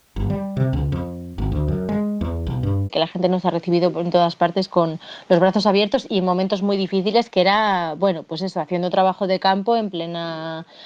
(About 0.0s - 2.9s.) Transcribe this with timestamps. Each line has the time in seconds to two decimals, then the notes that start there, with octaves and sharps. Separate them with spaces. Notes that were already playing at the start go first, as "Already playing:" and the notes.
0.16 G1
0.30 G3
0.57 C3
0.73 C#2
0.92 F2
1.38 G#1
1.52 D2
1.68 F#2
1.89 G#3
2.21 E2
2.47 B1
2.63 G2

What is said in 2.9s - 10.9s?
que la gente nos ha recibido en todas partes con los brazos abiertos y en momentos muy difíciles, que era, bueno, pues eso, haciendo trabajo de campo en, plena,